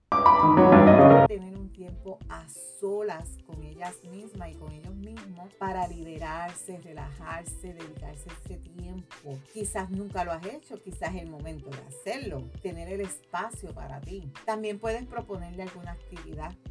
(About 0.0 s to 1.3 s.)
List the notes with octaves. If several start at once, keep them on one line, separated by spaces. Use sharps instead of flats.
D6
B5
D#3
F#3
G2
D#5
C#3
A#4